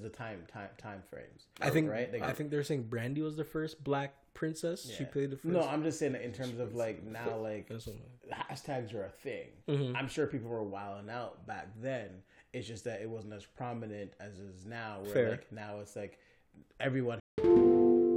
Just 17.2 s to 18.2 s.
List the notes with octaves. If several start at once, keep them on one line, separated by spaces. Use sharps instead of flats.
A4
F4
G4
B3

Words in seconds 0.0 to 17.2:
the time time time frames. I think right. They- I think they're saying Brandy was the first black princess. She played the first. No, I'm just saying that in terms of like now, like hashtags are a thing. Mm-hmm. I'm sure people were wilding out back then. It's just that it wasn't as prominent as it is now. Where Fair. like now it's like everyone